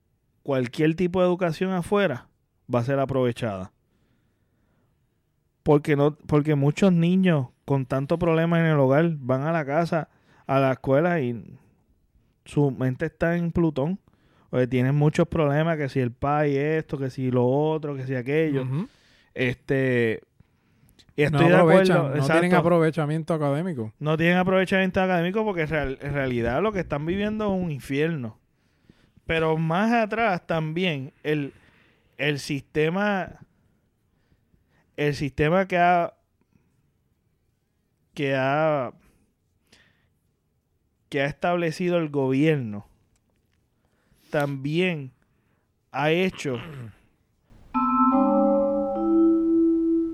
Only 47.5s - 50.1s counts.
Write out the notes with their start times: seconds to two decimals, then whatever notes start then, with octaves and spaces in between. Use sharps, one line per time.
47.74 B3 C4 A5 C6 E6
48.11 G#3 D4 C#5 G5
48.96 E4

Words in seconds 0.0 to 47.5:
cualquier tipo de educación afuera va a ser aprovechada. Porque, no, porque muchos niños con tantos problemas en el hogar van a la casa, a la escuela y su mente está en Plutón. O tienen muchos problemas, que si el pai esto, que si lo otro, que si aquello. Este. Y estoy no de acuerdo. No tienen aprovechamiento académico. No tienen aprovechamiento académico porque en realidad lo que están viviendo es un infierno. Pero más atrás también, el, el sistema el sistema que ha que ha que ha establecido el gobierno también ha hecho